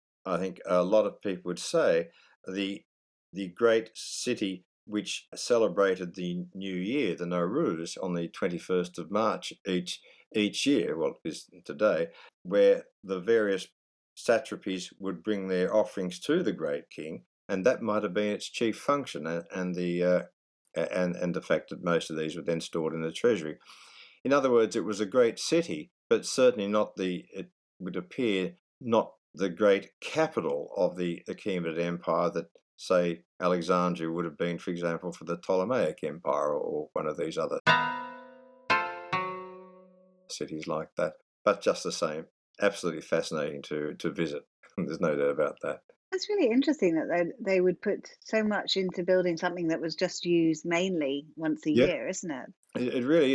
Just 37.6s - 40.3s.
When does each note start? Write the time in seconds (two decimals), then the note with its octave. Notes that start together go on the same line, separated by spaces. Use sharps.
37.67 B3 C5 E5 F5 A#5
38.70 F4 A4 C5
39.13 F#3